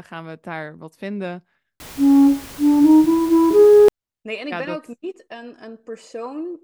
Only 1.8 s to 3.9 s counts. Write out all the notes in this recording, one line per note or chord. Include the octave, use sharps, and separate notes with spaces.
C#4
D4
D#4
E4
E4
G#4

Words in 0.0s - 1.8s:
Gaan we het daar wat vinden?